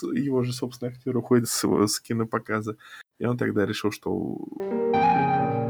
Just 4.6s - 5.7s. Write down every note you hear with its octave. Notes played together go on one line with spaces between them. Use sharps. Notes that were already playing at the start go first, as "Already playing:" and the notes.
Already playing: G3
A#3
F2 G5
G#5
C#3 G5
A#2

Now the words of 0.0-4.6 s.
его же, собственно, актер уходит с, с кинопоказа. И он тогда решил, что,